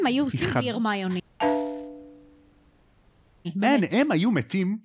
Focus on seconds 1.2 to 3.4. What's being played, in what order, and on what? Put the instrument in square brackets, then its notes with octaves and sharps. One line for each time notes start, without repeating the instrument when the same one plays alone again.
[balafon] D4 B4 E5 F5 A5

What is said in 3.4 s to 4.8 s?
אין באמת. הם היו מתים